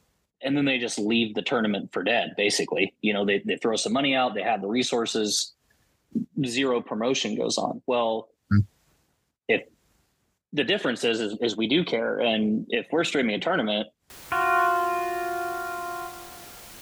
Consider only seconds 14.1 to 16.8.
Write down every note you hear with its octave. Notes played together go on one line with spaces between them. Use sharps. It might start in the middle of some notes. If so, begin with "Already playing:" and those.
F4 F#4